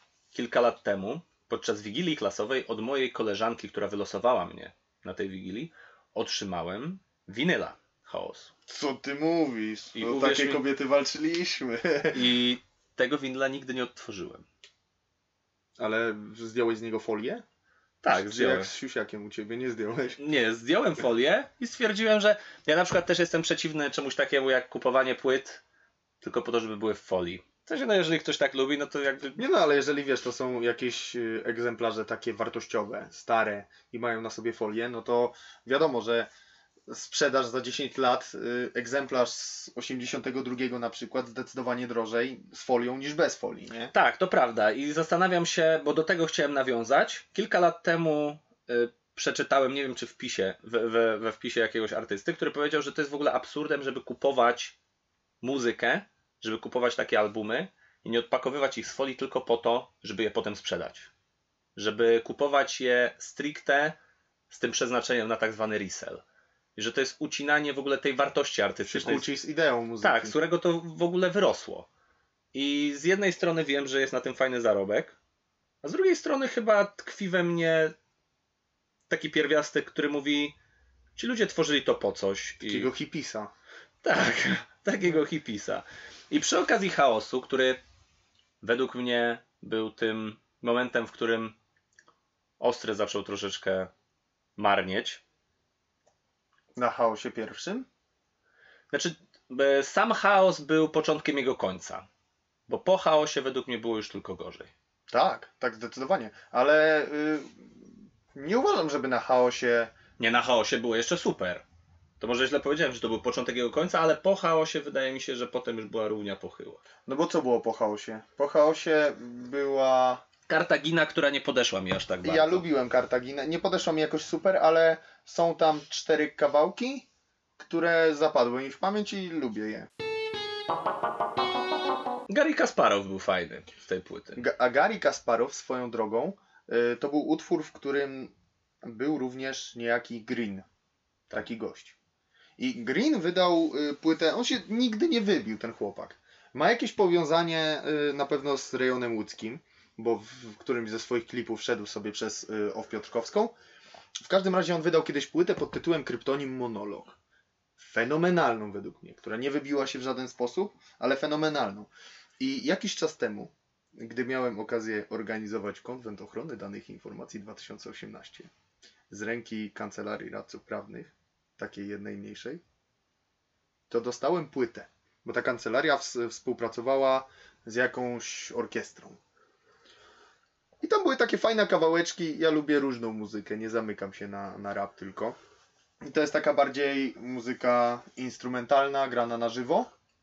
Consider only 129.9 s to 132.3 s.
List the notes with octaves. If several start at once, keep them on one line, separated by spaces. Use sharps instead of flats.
A4
G#4
E3 F#3
F#3 G#3
G#3 A#3
G#3 A#3
A#3 C4 F#4
B3 C#4
C#4 D#4
C#4
C4 D4
B3 C#4